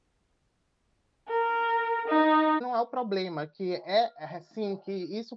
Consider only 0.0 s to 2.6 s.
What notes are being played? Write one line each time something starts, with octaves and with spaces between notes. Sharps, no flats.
A#4
D#4